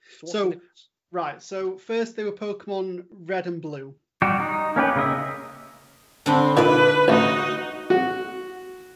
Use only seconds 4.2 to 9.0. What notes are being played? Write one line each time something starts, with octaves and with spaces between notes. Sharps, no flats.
G3 F#4 G4
D#4
A#3 C#4 G4 B4
C#3 A#3 D#5 E5
D3 C4 D4 B5
A#2 D#4 B4 D5 E5
A1 A3 D#4 F#4
F#4